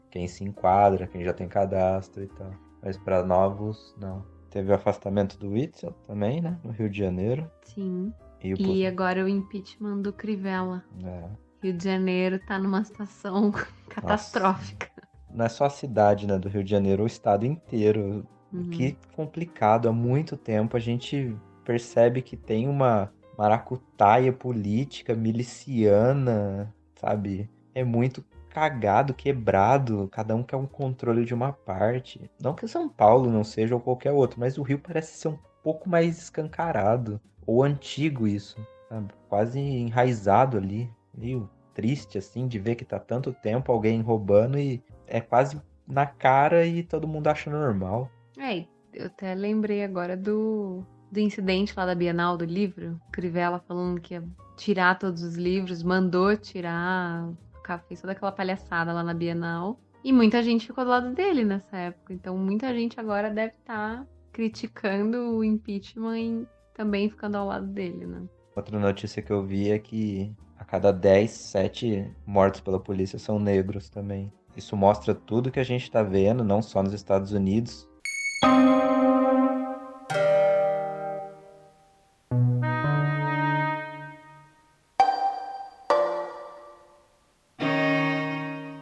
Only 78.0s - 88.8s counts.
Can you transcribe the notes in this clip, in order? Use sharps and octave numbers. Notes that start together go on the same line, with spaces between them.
C#7
C4 C#4 D#5
D#3 G3
B2
D#4
D3
G5
F3 D5
D#3 C#4 D#4